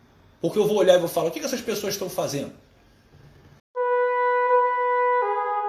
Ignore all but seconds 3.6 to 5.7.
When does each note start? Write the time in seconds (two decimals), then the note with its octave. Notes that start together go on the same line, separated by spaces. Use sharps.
3.77 B4
4.49 B4
5.22 G#4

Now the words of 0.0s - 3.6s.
porque eu vou olhar e vou falar: o que essas pessoas estão fazendo?